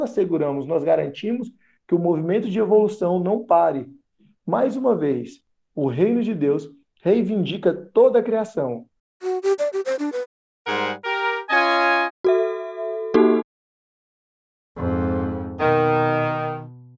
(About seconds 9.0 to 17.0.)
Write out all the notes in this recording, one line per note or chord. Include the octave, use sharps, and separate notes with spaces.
F#4
G4
D5
G4
C5
D4
B4
G#2 G3 G#4 A#4 C5 F#5
G4 A#4
C#4 F4 C#5 D#5 G#5
F#4 A4 E5
A#3 D#4 F#4 G4 A4
F2 G#2
B2 D#3